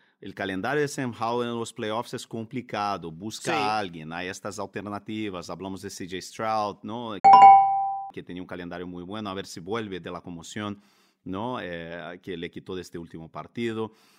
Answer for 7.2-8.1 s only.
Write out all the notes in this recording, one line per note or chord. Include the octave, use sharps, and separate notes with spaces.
G5
B5
G5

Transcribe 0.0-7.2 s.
el calendario de Sam Howell en los playoffs es complicado, busca Sí. a alguien, hay estas alternativas, hablamos de CJ Stroud, ¿no?